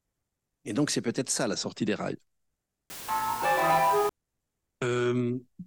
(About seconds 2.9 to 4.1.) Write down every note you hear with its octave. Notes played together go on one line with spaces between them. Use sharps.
A#2 A5
A#5
F#4 C5 D5 G#5
E2 G2 E4 G5
G5 B5
G#4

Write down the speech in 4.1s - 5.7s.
Euh,